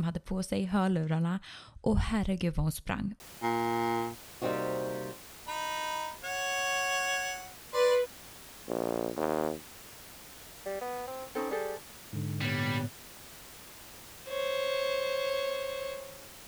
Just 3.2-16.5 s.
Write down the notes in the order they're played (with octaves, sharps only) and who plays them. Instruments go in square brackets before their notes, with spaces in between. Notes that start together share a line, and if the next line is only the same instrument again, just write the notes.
[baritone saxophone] A#2
[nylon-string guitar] C3 G3 A#3 C4 D#4 F#4
[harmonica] D#4 B5
C#5 F#5
[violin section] B4 [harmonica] D5 C6
[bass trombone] A#1
D#2
[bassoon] G3
B3
C4
[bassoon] C4 [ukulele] C#4 D#4 A4
[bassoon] G3 [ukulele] G#4 A4 C5
[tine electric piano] G#2 D3
[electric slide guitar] A#2 B3 C#5 [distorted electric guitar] G3
[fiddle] C5 C#5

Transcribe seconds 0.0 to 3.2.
hade på sig hörlurarna och herregud vad hon sprang.